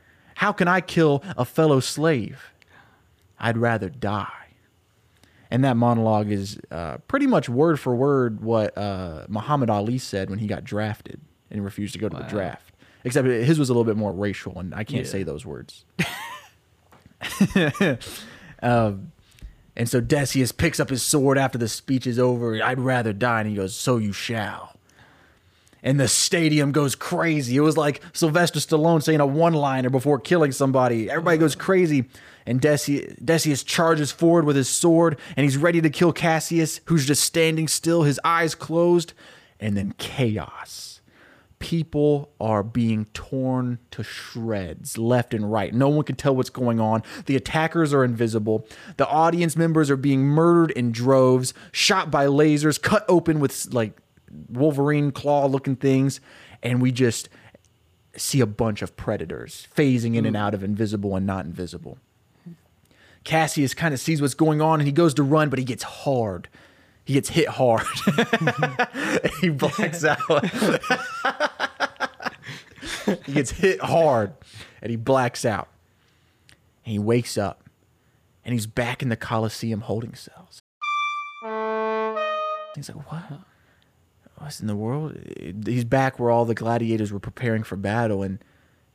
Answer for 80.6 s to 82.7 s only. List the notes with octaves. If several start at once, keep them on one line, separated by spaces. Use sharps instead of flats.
D6
A3
D#5